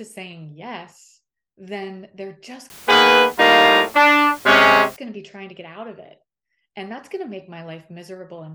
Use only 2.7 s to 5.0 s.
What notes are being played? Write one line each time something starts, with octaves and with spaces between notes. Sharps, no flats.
D#3 A#3 B3 G#4 B4
A2 G3 A#3 D#4 F4 A#5
D4
C3 G#3 C#4